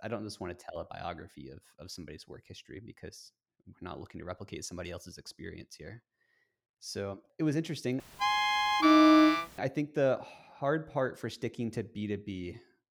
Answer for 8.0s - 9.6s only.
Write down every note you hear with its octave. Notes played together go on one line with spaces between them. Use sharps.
G#5 C6
E3 D#4 D6